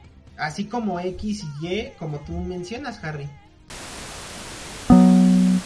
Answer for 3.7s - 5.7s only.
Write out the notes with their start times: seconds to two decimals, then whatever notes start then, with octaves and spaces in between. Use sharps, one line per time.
4.90 F#3 B3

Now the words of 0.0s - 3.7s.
Así como X y Y, como tú mencionas, Harry.